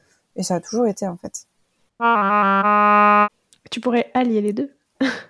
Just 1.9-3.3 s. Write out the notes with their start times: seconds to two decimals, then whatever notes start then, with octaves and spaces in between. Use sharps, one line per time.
2.02 A#3
2.16 G#3
2.22 G3
2.30 G#3
2.43 G3
2.63 G#3